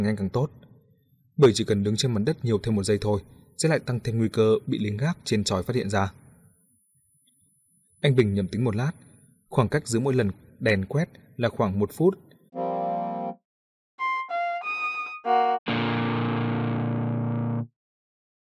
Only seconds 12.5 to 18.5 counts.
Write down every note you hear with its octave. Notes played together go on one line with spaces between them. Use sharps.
F3 G3 A#3 C4
C6
F5
D#6
A#3 F#4
A#2 D3 A#3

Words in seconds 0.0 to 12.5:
nhanh càng tốt. Bởi chỉ cần đứng trên mặt đất nhiều thêm một giây thôi, sẽ lại tăng thêm nguy cơ bị lính gác trên tròi phát hiện ra. Anh Bình nhầm tính một lát, khoảng cách giữa mỗi lần đèn quét là khoảng một phút.